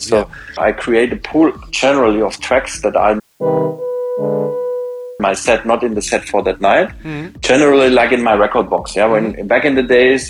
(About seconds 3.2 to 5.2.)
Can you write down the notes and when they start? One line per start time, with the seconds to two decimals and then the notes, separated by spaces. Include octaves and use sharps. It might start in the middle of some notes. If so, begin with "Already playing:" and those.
3.40 C3 D#3 G3 B4
3.79 B4
4.18 D3 G#3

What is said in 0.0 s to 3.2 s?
So I create a pool generally of tracks that are in